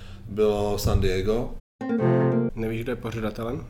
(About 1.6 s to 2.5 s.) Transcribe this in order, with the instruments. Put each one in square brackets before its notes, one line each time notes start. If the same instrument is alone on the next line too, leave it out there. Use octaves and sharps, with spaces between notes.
[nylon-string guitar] C4
A#3
[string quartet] C3 F3 C4 [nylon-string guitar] A3
[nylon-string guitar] A#3